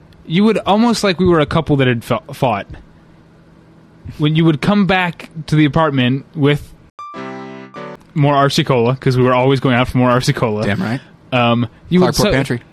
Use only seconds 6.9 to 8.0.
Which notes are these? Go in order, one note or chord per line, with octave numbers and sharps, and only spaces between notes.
D6
C3 G3 C4 E4
D3 F#3 B3 D4 D6